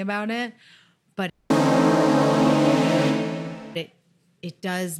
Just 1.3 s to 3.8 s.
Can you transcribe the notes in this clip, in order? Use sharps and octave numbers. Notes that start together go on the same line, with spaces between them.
D3 E3 A3 C4 C#4 D#4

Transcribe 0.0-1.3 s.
about it. But